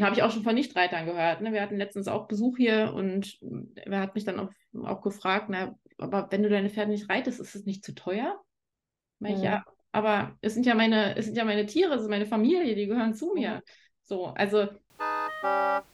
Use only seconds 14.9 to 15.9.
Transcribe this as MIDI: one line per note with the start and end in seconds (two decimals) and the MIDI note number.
15.00 15.27 63
15.00 15.27 68
15.00 15.27 71
15.00 15.27 81
15.28 15.42 75
15.43 15.78 55
15.43 15.78 61
15.43 15.78 67